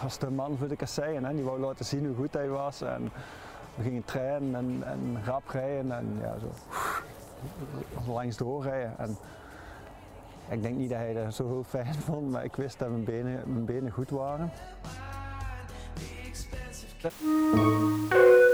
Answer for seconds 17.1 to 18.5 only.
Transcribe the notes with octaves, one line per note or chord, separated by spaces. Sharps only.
D#4
A2 C#6
F#4 B4 C5